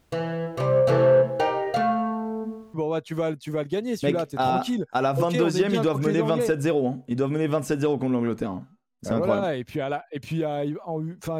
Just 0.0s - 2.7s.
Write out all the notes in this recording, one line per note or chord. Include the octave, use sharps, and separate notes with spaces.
E3
C3 G3
C3 E3 A3
D#4 G4 A#4
A3 F5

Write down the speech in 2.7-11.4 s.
bon, tu, vas, tu vas le gagner celui-là, t'es tranquille. À la 22e, ils doivent mener 27-0. Hein. Ils doivent mener 27-0 contre l'Angleterre. Hein. C'est bah, incroyable. Et puis, à la, et puis enfin,